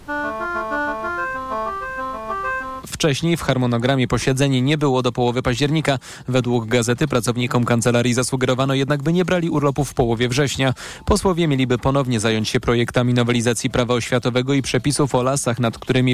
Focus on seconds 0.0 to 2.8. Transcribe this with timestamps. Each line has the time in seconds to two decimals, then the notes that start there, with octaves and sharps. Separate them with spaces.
0.08 D4
0.23 A3
0.40 F4
0.54 A3
0.71 D4
0.87 A3
1.03 F4
1.18 C5
1.34 C4
1.50 A3
1.65 G4
1.81 C5
1.98 C4
2.13 A3
2.29 G4
2.44 C5
2.60 C4